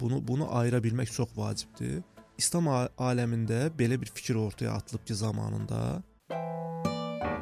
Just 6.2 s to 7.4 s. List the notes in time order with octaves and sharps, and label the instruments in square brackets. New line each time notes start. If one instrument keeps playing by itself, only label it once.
[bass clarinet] E3 [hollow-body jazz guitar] C5 E5 G5
[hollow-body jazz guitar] A#3 [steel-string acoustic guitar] D5
[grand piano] E1 D#2 [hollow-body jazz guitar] F#5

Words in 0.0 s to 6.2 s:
Bunu bunu ayıra bilmək çox vacibdir. İslam aləmində belə bir fikir ortaya atılıb ki, zamanında